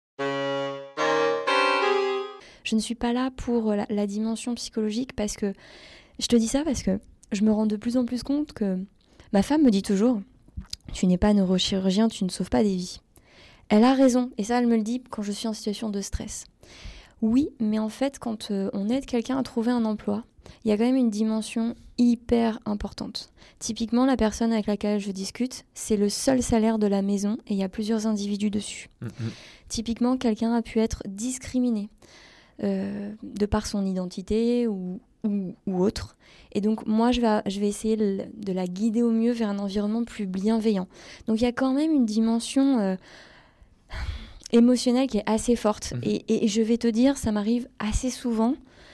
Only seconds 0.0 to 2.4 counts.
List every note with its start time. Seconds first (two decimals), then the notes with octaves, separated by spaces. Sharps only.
0.20 C#3
0.97 A#2 D#3 A#3 C#4 D#4
1.47 C#4 D4 G4 B4 C5
1.82 C4 G4 G#4